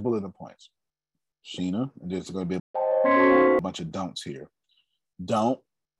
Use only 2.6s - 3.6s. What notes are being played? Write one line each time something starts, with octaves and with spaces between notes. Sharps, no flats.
C5 D#5 G5 A5
C#5
B3 C#4 C6 G#6 B6 C#7
F#4 A4 C5 A5 C#6
A#3 D#4 F5 G5
B4